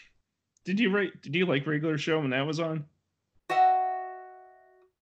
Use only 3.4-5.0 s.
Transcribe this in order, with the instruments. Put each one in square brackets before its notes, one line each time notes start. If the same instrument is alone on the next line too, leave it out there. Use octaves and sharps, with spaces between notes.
[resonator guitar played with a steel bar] F#4 D#5 E5 F#5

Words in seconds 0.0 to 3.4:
Did you rate? Did you like regular show when that was on?